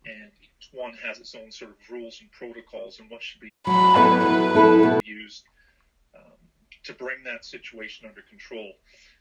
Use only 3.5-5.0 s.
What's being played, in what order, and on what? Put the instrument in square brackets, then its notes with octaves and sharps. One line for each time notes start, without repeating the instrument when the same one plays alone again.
[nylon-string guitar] F#3 [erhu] B5
[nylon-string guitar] B3 E4 A4 [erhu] B4
[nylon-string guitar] F#3 [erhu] B4
[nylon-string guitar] B3 E4 A4 [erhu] B4
[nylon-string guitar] B2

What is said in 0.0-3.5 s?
And each one has its own sort of rules and protocols and what should be